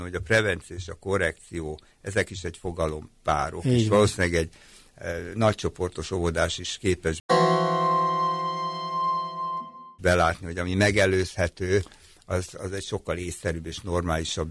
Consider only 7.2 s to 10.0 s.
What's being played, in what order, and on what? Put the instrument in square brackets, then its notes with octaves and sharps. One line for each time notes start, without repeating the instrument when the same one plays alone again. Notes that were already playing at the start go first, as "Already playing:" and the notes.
[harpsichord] E3 F3 F#4 [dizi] C6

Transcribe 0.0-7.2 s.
hogy a prevenció és a korrekció, ezek is egy fogalompárok, és valószínűleg egy e, nagycsoportos óvodás is képes